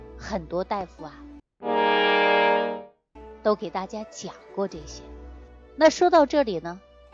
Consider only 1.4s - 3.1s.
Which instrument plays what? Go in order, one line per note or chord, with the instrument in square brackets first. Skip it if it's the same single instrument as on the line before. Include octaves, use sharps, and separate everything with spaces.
[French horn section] D#2 G3 A#3 D#4 G#4 D5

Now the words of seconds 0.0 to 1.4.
很多大夫啊，